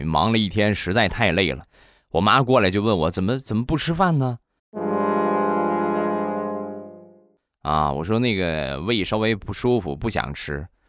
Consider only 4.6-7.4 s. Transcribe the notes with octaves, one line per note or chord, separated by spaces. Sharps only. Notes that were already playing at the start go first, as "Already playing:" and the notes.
G2 F3 G3 G#3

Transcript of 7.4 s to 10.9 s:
啊，我说那个胃稍微不舒服，不想吃。